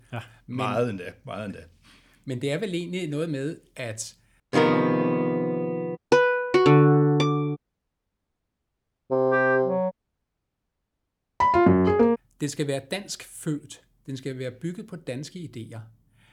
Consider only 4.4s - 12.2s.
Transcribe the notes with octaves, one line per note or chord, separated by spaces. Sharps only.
C3 D#3 F3 B3 A#4
B4
F#4
D3
D6
C3
G4
F#3
B5
F4
F#2
G#4
A#3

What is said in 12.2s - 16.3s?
det skal være dansk født. Den skal være bygget på danske idéer.